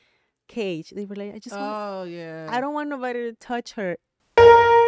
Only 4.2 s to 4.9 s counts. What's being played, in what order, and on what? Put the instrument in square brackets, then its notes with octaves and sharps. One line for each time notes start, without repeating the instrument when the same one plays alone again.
[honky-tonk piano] A#4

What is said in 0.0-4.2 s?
cage. They were like, I just want, oh yeah. I don't want nobody to touch her,